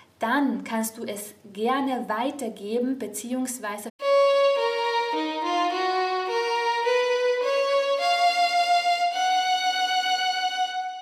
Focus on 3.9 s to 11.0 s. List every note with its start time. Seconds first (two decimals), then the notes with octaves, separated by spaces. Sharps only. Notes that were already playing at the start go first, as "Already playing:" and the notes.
4.02 C#5
4.58 A#4
5.15 D#4
5.44 F4
5.72 F#4
6.29 A#4
6.86 B4
7.43 C#5
8.00 F5
9.14 F#5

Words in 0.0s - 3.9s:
dann kannst du es gerne weitergeben bzw.